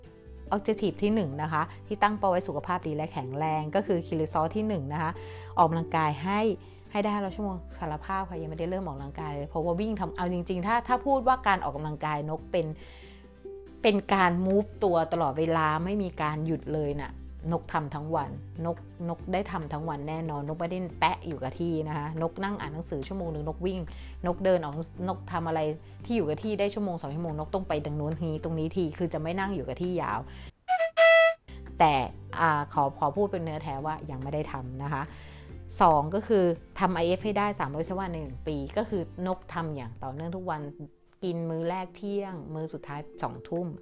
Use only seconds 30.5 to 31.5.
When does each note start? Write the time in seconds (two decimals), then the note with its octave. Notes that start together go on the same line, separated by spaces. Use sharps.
30.69 F#5
30.79 E5
30.98 E5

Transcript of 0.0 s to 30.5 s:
Objective ที่1นะคะที่ตั้งเป้าไว้สุขภาพดีและแข็งแรง ก็คือคิริซอที่1นะคะ ออกกำลังกายให้ให้ได้เราชั่วโมงสารภาพค่ะยังไม่ได้เริ่มออกกำลังกายเลยเพราะว่าวิ่งทำเอาจริง ๆ ถ้าถ้าพูดว่าการออกกำลังกายนกเป็นเป็นการมูฟตัวตลอดเวลาไม่มีการหยุดเลยนะ่ะนกทำทั้งวันนกนกได้ทำทั้งวันแน่นอน นกไม่ได้แปะอยู่กับที่นะคะ นกนั่งอ่านหนังสือชั่วโมงหนึ่งนกวิ่งนกเดินออกนกทำอะไรที่อยู่กับที่ได้ชั่วโมงสองชั่วโมงนกต้องไปดังนู้นทีตรงนี้ทีคือจะไม่นั่งอยู่กับที่ยาว